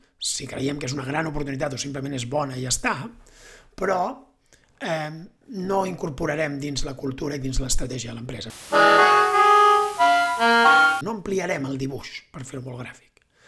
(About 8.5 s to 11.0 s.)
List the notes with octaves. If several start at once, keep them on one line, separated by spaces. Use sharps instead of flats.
E3 G#3 D4
F#4 G#4 C#6
G4 G#4
F5 B5
A#3
G5 C#6 F6